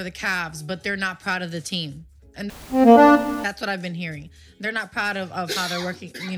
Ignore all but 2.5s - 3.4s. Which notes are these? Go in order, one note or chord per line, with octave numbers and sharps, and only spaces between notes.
C4
A#3
D4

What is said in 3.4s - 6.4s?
that's what I've been hearing. They're not proud of, of how they're working. You